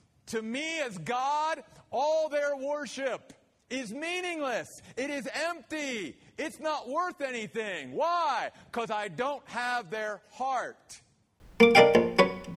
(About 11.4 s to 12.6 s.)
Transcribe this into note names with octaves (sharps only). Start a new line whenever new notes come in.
A#3 D6
D4 A#4 D5 D#5 F5 G5
A#1
F#3 B4 C#5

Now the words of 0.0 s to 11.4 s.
to me as God, all their worship is meaningless. It is empty. It's not worth anything. Why? Because I don't have their heart.